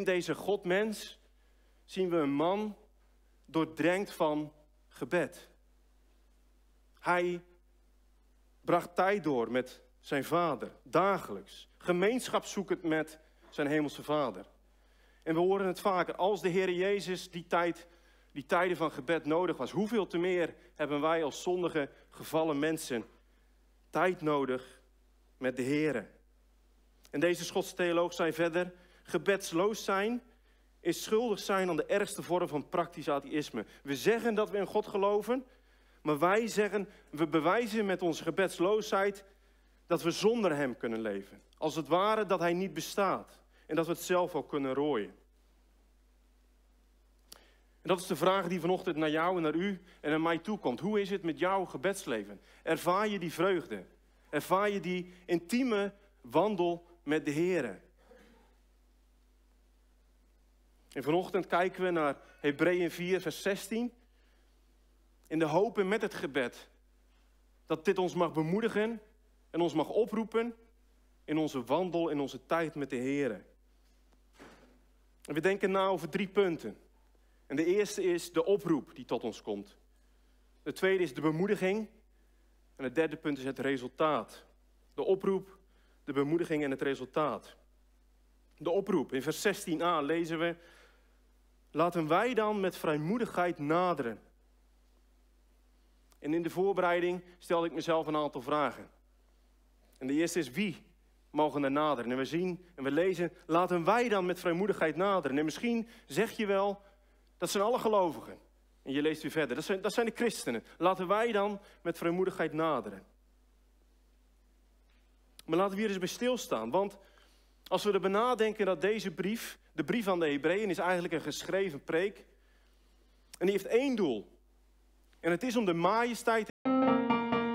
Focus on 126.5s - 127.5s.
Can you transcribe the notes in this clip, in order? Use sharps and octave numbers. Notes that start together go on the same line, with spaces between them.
C4
C4
A#3
A#3
A#3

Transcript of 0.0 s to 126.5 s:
deze Godmens, zien we een man doordrenkt van gebed. Hij bracht tijd door met zijn vader, dagelijks. Gemeenschap zoekend met zijn hemelse vader. En we horen het vaker, als de Heer Jezus die, tijd, die tijden van gebed nodig was, hoeveel te meer hebben wij als zondige, gevallen mensen tijd nodig met de Heer. En deze Schotse theoloog zei verder, gebedsloos zijn is schuldig zijn aan de ergste vorm van praktisch atheïsme. We zeggen dat we in God geloven, maar wij zeggen, we bewijzen met onze gebedsloosheid dat we zonder Hem kunnen leven. Als het ware dat Hij niet bestaat en dat we het zelf ook kunnen rooien. En dat is de vraag die vanochtend naar jou en naar u en naar mij toekomt. Hoe is het met jouw gebedsleven? Ervaar je die vreugde? Ervaar je die intieme wandel met de Heer? En vanochtend kijken we naar Hebreeën 4, vers 16. In de hoop en met het gebed dat dit ons mag bemoedigen en ons mag oproepen in onze wandel, in onze tijd met de Heer. En we denken na over drie punten. En de eerste is de oproep die tot ons komt. De tweede is de bemoediging. En het derde punt is het resultaat. De oproep, de bemoediging en het resultaat. De oproep. In vers 16a lezen we: Laten wij dan met vrijmoedigheid naderen. En in de voorbereiding stelde ik mezelf een aantal vragen. En de eerste is wie mogen er naderen? En we zien en we lezen, laten wij dan met vrijmoedigheid naderen. En misschien zeg je wel, dat zijn alle gelovigen. En je leest weer verder, dat zijn, dat zijn de christenen. Laten wij dan met vrijmoedigheid naderen. Maar laten we hier eens bij stilstaan, want als we erbij nadenken dat deze brief, de brief aan de Hebreeën, is eigenlijk een geschreven preek. En die heeft één doel. En het is om de majesteit